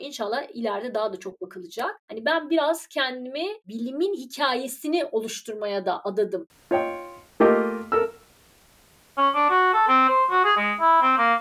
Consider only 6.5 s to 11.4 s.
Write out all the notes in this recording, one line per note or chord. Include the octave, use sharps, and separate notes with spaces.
F4 C#5 D#5 G5
A3 A#3 F4 G4 A#4 D#5
A4 A#4 E6
C#4
D4
F#4
A4
C4
C5
F#4
G#4
G#3
E4
C4
A#3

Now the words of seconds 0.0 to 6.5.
İnşallah ileride daha da çok bakılacak. Hani ben biraz kendimi bilimin hikayesini oluşturuyorum oluşturmaya da adadım.